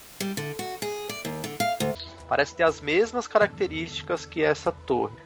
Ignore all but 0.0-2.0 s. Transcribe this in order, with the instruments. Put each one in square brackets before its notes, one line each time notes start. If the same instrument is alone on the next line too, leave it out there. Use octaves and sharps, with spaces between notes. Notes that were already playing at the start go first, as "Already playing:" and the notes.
[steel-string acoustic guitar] G3
D3
F#4
G#4
D5
D#2
D3
F5
D2